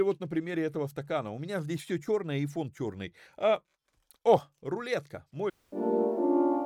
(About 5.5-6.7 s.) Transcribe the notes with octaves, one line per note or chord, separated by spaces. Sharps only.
G3 A3 A#3 D4 F4
C#4 D4 F4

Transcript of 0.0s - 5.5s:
вот на примере этого стакана. У меня здесь все черное и фон черный. А, о, рулетка, мой